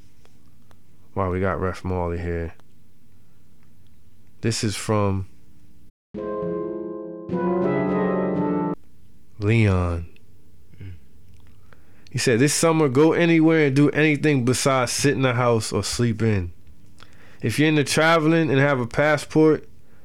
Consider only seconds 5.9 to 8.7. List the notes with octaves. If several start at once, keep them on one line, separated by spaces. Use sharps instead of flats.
G#3 E4 C5
F3
F3 F#3 C4 F4 B4
C#3 G#3 D4 G4 G#4 E5
F#3 A4 C5 D#5
E3 F3 D4 A4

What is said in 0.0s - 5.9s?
Wow, we got Ref Marley here. This is from